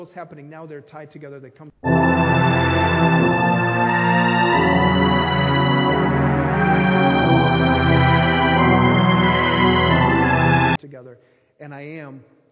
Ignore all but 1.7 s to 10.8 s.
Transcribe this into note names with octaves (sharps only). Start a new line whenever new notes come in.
F2 C3 E3 A5
A#2 F3
A#5
E2 C#3 F#3 B5
D#2 C#3 F#3
G5
E2 C3 E3 G5
B5
E2 B2 F#3 C6
B5
E2 C3 E3 A5
G#5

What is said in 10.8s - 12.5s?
together, and I am